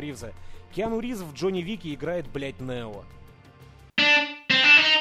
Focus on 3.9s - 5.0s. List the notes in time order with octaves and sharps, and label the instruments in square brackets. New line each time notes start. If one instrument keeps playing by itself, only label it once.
[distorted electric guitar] D4
C4
D4
D#4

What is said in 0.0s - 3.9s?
Ривза. Киану Ривз в Джонни Вике играет, блядь, Нео.